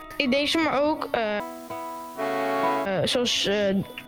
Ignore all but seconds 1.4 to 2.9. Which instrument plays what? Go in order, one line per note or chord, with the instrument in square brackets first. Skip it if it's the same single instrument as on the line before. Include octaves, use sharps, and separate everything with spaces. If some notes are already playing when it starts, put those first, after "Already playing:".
Already playing: [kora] B3 E4
B3 E4
[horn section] C#3 A3 C#4 F#4
[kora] B3 E4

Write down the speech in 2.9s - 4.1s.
zoals uh,